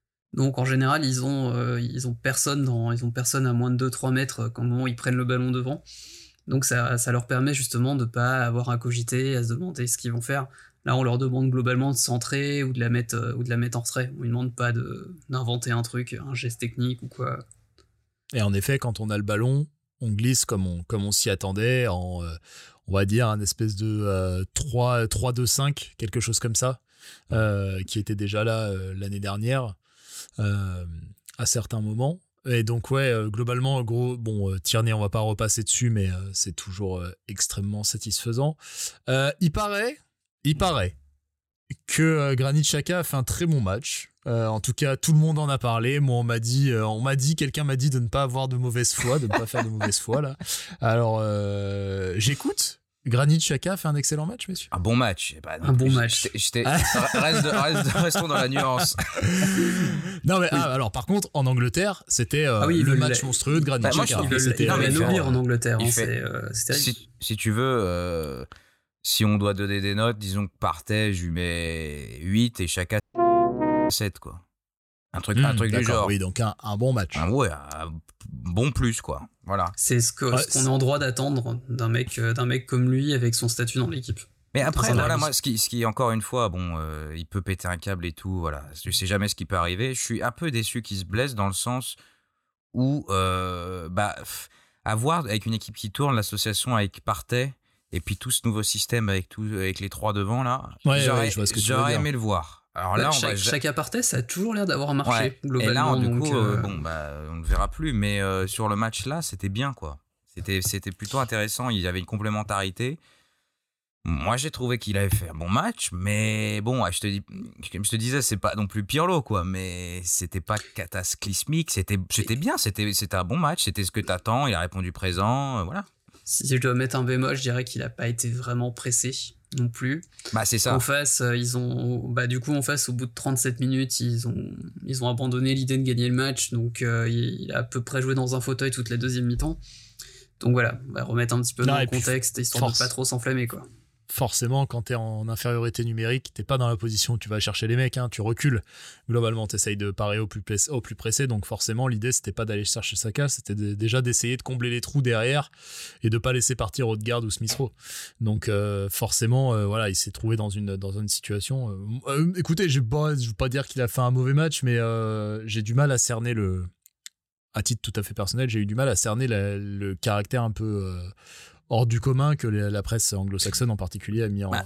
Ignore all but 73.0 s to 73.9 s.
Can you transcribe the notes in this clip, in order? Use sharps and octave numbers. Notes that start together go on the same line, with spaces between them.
C#2 B2 F4
D#4